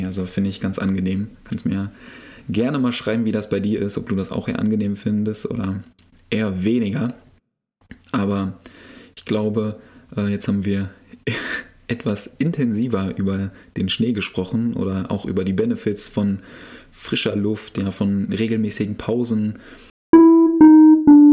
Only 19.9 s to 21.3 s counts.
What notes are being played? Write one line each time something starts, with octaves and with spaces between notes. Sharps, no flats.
E4
D#4
D4